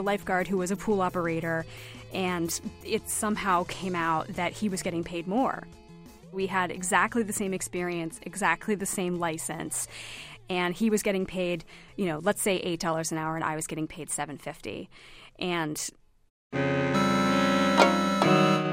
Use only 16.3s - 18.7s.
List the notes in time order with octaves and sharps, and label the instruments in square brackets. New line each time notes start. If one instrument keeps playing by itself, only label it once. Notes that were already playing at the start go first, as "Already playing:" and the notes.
[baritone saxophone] F2 [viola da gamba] C#3
[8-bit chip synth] G3 E6
[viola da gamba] C#4
[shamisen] D#4 F4 C#5
[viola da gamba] D#3 F#3 [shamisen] E4